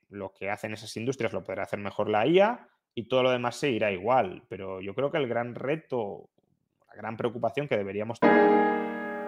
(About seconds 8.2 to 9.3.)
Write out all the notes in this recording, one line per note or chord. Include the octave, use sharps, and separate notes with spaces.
G3 A#3 D#4 G#4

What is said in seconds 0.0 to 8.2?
lo que hacen esas industrias lo podrá hacer mejor la IA y todo lo demás se irá igual. Pero yo creo que el gran reto, la gran preocupación que deberíamos